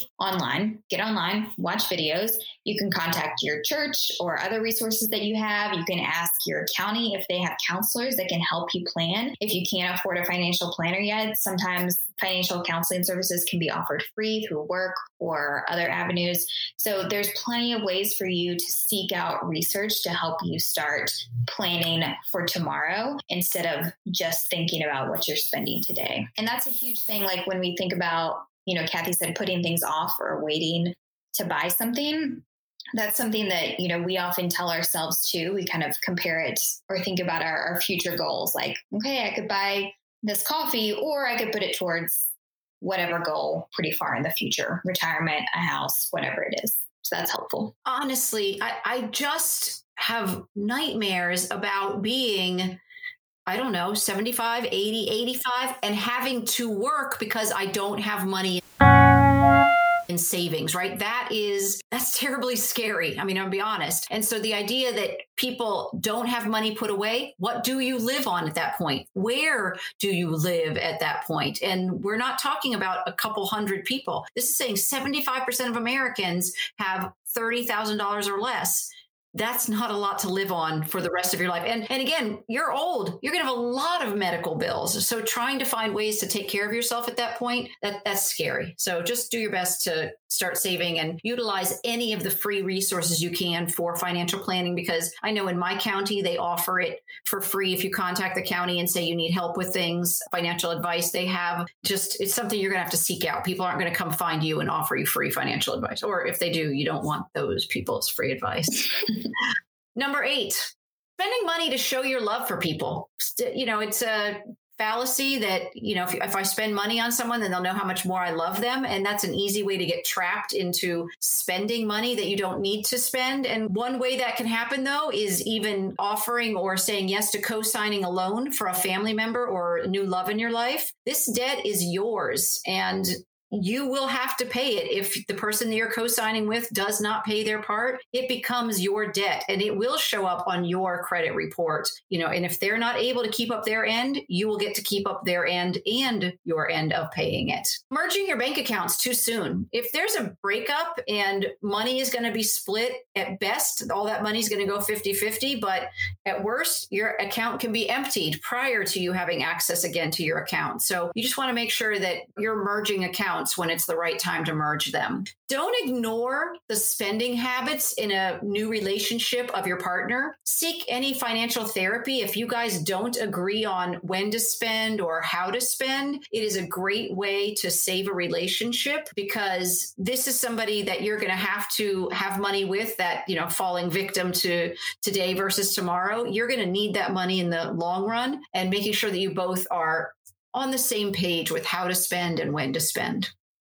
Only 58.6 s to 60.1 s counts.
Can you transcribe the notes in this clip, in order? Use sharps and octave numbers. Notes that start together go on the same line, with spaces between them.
F2 A#2 C#4 F#5
F5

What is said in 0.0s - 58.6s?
online. Get online, watch videos. You can contact your church or other resources that you have. You can ask your county if they have counselors that can help you plan. If you can't afford a financial planner yet, sometimes financial counseling services can be offered free through work or other avenues. So there's plenty of ways for you to seek out research to help you start planning for tomorrow instead of just thinking about what you're spending today. And that's a huge thing. Like when we think about, you know, Kathy said putting things off or waiting to buy something, that's something that you know we often tell ourselves too we kind of compare it or think about our, our, future goals like okay i could buy this coffee, or I could put it towards whatever goal pretty far in the future retirement, a house, whatever it is. So that's helpful. Honestly, I, I just have nightmares about being I don't know, 75, 80, 85 and having to work because I don't have money